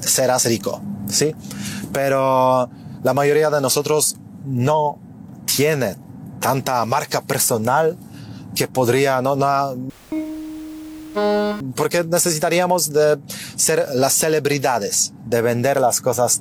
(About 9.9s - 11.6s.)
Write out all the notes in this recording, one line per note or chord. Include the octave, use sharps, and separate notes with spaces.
D#4
G#3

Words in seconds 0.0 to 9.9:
serás rico, ¿sí? Pero la mayoría de nosotros no tiene tanta marca personal que podría, no, no,